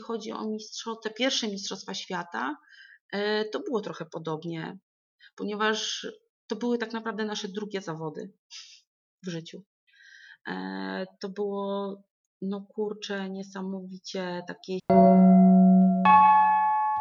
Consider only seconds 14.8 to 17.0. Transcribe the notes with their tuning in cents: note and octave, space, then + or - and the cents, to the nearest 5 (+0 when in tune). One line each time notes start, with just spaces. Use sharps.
F#3 +15 F5 -35
F#5 +35 A5 -45 C#6 +0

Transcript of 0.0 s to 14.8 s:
chodzi o mistrzostwa, te pierwsze Mistrzostwa Świata, to było trochę podobnie, ponieważ to były tak naprawdę nasze drugie zawody w życiu. E, to było no kurczę, niesamowicie takie